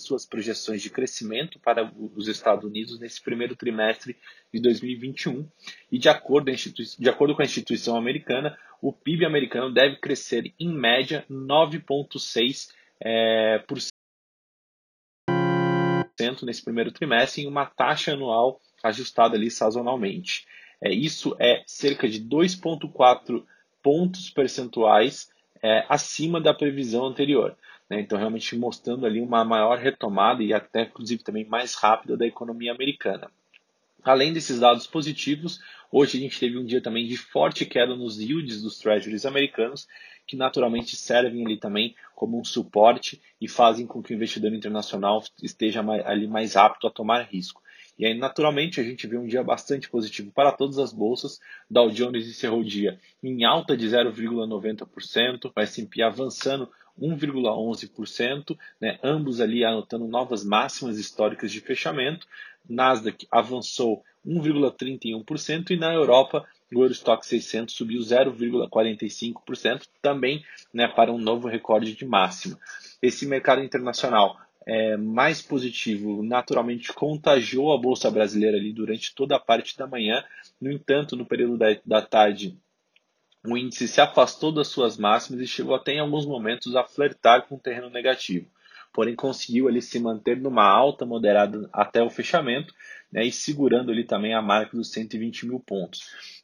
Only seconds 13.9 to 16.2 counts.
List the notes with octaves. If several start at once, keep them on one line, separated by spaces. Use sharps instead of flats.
C#3 F3 F4 G5 B5